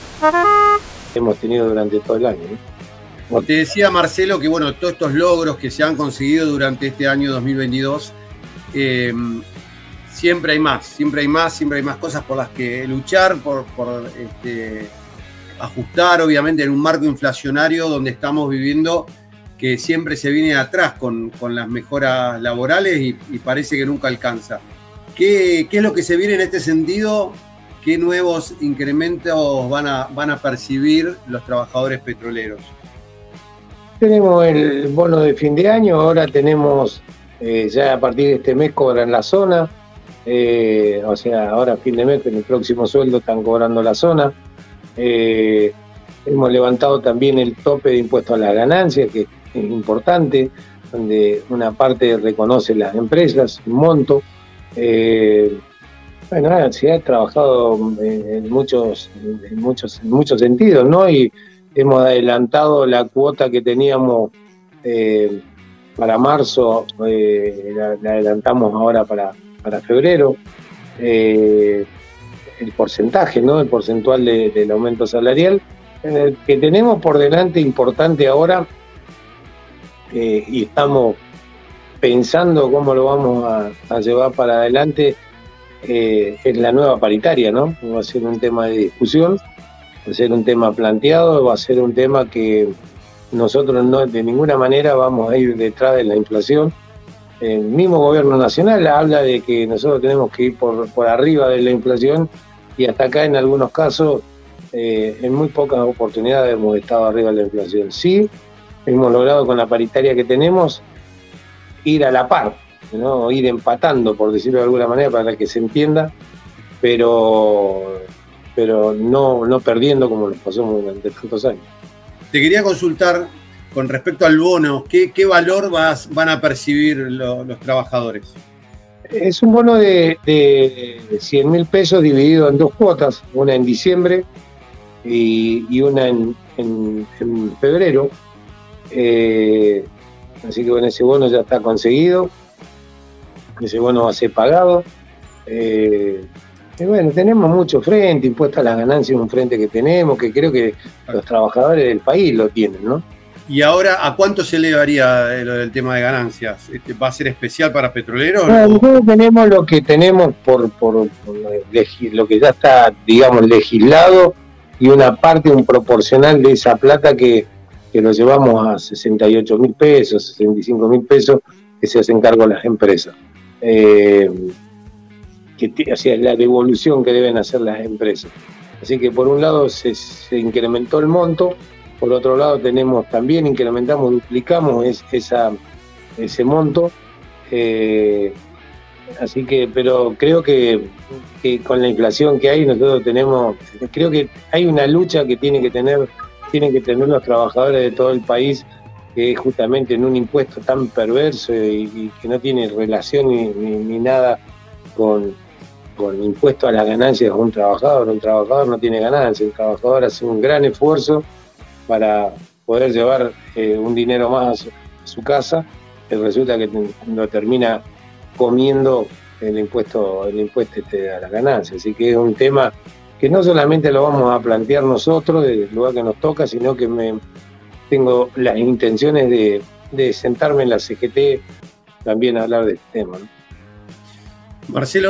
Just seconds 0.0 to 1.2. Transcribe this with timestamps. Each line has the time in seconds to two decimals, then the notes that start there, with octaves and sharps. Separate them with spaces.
0.22 D#4
0.33 F4
0.44 G#4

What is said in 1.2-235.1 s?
hemos tenido durante todo el año. ¿no? Te decía Marcelo que bueno, todos estos logros que se han conseguido durante este año 2022 eh, siempre hay más, siempre hay más, siempre hay más cosas por las que luchar, por, este, ajustar, obviamente, en un marco inflacionario donde estamos viviendo que siempre se viene atrás con, las mejoras laborales y, parece que nunca alcanza. ¿Qué, es lo que se viene en este sentido? ¿Qué nuevos incrementos van a, percibir los trabajadores petroleros? Tenemos el bono de fin de año, ahora tenemos, eh, ya a partir de este mes cobran la zona, eh, o sea, ahora a fin de mes, en el próximo sueldo están cobrando la zona. Eh, hemos levantado también el tope de impuesto a la ganancia, que es importante, donde una parte reconoce las empresas, un monto. Eh, bueno, se ha trabajado en muchos, muchos, en muchos sentidos, ¿no? Y hemos adelantado la cuota que teníamos para marzo, la adelantamos ahora para, para febrero. Eh, el porcentaje, ¿no? El porcentual del aumento salarial, el que tenemos por delante importante ahora eh, y estamos pensando cómo lo vamos a, llevar para adelante eh, es la nueva paritaria, ¿no? Va a ser un tema de discusión, va a ser un tema planteado, va a ser un tema que nosotros no de ninguna manera vamos a ir detrás de la inflación el mismo gobierno nacional habla de que nosotros tenemos que ir por, por arriba de la inflación y hasta acá en algunos casos, eh, en muy pocas oportunidades hemos estado arriba de la inflación. Sí, hemos logrado con la paritaria que tenemos ir a la par, ¿no? ir empatando, por decirlo de alguna manera, para que se entienda, pero, pero no, no perdiendo como nos pasó durante tantos años. Te quería consultar con respecto al bono, ¿qué, valor vas, van a percibir los trabajadores? Es un bono de, de 100 mil pesos dividido en dos cuotas, una en diciembre y, una en, febrero. Eh, así que bueno, ese bono ya está conseguido, ese bono va a ser pagado. Eh, y bueno, tenemos mucho frente, impuestas las ganancias, un frente que tenemos, que creo que los trabajadores del país lo tienen, ¿no? ¿Y ahora a cuánto se elevaría lo del tema de ganancias? Este, ¿Va a ser especial para petroleros? nosotros tenemos lo que tenemos por, por, lo que ya está, digamos, legislado y una parte, un proporcional de esa plata que, que lo llevamos a 68 mil pesos, 65 mil pesos que se hacen cargo las empresas. Eh, que, sea, la devolución que deben hacer las empresas. Así que por un lado se, incrementó el monto, por otro lado tenemos también incrementamos, duplicamos esa, ese monto. Eh, así que, pero creo que, con la inflación que hay nosotros tenemos, creo que hay una lucha que tiene que tener, tienen que tener los trabajadores de todo el país que es justamente en un impuesto tan perverso y, que no tiene relación ni, nada con, con impuesto a las ganancias de un trabajador. Un trabajador no tiene ganancias, el trabajador hace un gran esfuerzo para poder llevar eh, un dinero más a su, casa, resulta que lo termina comiendo el impuesto, el impuesto este a las ganancias. Así que es un tema que no solamente lo vamos a plantear nosotros, del lugar que nos toca, sino que me, tengo las intenciones de, sentarme en la CGT también a hablar de este tema. Marcelo,